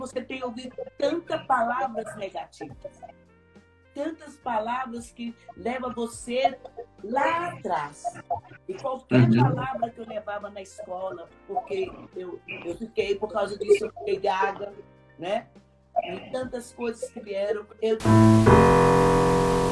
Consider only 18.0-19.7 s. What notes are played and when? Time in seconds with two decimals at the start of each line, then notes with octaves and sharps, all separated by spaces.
18.05 A2
18.46 F1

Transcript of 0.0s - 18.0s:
você tenha ouvido tantas palavras negativas, tantas palavras que levam você lá atrás. E qualquer uhum. palavra que eu levava na escola, porque eu, eu fiquei, por causa disso, eu fiquei gaga, né? E tantas coisas que vieram. Eu